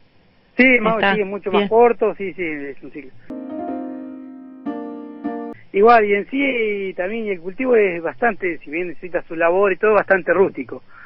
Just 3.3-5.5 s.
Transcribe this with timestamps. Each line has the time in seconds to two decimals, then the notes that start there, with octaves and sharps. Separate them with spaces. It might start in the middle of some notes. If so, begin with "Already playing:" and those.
Already playing: A#3 C4 D4 D#4
3.49 D#4
3.59 F4
3.68 C4 D#4
4.66 A#3 D4
5.24 A#3 D4